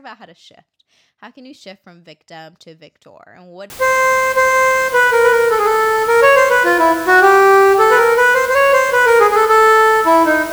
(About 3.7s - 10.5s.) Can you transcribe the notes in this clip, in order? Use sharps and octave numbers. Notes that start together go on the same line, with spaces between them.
C5
C5
B4
A#4
B4
A#4
A4
G#4
A4
A#4
C#5
C5
B4
F4
E4
F#4
G4
A4
B4
A#4
B4
C5
C5
C#5
C5
B4
A#4
G#4
G#4
A4
A4
E4
D#4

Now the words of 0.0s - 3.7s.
about how to shift. How can you shift from victim to victor? And what